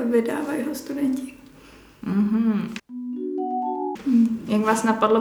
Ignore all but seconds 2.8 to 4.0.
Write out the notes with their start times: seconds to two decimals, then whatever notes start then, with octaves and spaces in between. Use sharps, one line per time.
2.89 B3
3.13 D4 F#4
3.37 B3 F#5
3.51 F#5
3.62 D4 F#4 A5
3.75 G#5